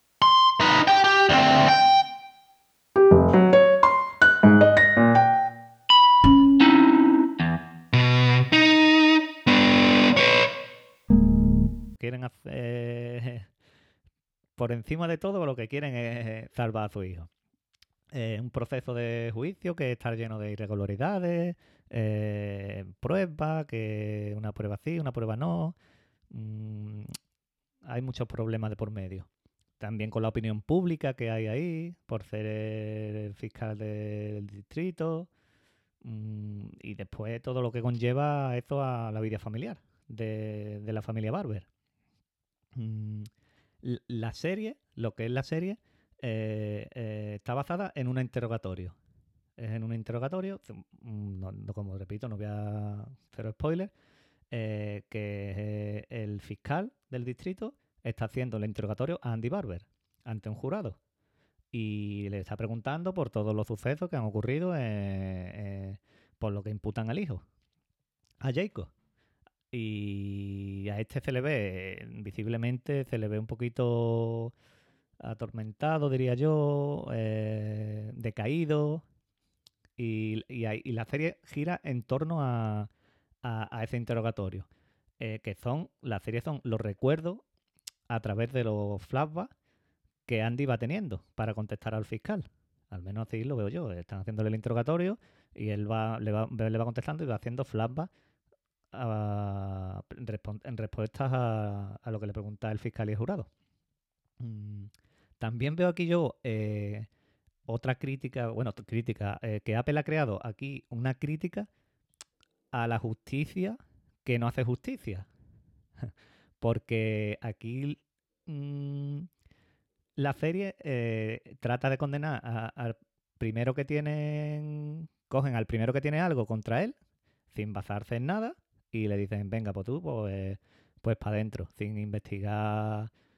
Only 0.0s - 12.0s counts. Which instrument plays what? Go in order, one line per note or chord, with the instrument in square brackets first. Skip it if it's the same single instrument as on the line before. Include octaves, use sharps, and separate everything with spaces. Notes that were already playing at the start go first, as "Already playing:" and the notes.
[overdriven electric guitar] C6
D#4 B4
G4 G5
G4
D2 C4
G5
[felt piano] G4
F1
F#3
C#5
C6
F#6
G#2
D#5
A#6
A#2
G5
[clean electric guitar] B5
[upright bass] C#4
[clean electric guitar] C4 D#4 E4
E2
[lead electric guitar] B2
D#4
B3 D4
B4 C#5
[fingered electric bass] D1 G#3 A#3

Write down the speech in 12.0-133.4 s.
Quieren hacer por encima de todo lo que quieren es salvar a su hijo. Eh, un proceso de juicio que está lleno de irregularidades, eh, pruebas, que una prueba sí, una prueba no. Mm, hay muchos problemas de por medio. También con la opinión pública que hay ahí, por ser el fiscal del distrito. Mm, y después todo lo que conlleva eso a la vida familiar de, la familia Barber. Mm, la serie, lo que es la serie, eh, eh, está basada en un interrogatorio. Es en un interrogatorio, mm, como repito, no voy a hacer spoiler, eh, que el fiscal del distrito está haciendo el interrogatorio a Andy Barber ante un jurado y le está preguntando por todos los sucesos que han ocurrido por lo que imputan al hijo, a Jacob. Y a este se le ve, visiblemente, se le ve un poquito atormentado, diría yo, eh, decaído. Y, la serie gira en torno a, ese interrogatorio. Eh, que son, la serie son los recuerdos a través de los flashbacks que Andy va teniendo para contestar al fiscal. Al menos así lo veo yo. Están haciéndole el interrogatorio y él va, le, va, le va contestando y va haciendo flashbacks en respuesta a, lo que le pregunta el fiscal y el jurado. Mm, también veo aquí yo eh, otra crítica, bueno, crítica, eh, que Apple ha creado aquí una crítica a la justicia que no hace justicia. Porque aquí mm, la serie eh, trata de condenar al primero que tienen, cogen al primero que tiene algo contra él, sin basarse en nada, y le dicen, venga, pues tú, pues, pues para adentro, sin investigar